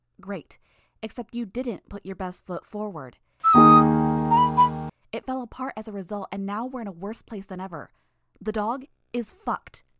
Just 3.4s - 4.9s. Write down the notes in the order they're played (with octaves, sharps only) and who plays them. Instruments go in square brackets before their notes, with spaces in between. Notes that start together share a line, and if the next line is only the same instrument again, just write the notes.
[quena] E6
[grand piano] D#2 D#3 A#3 D#4 G#4 [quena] D#6
[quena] A#5
B5
B5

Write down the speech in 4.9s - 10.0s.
It fell apart as a result, and now we're in a worse place than ever. The dog is fucked.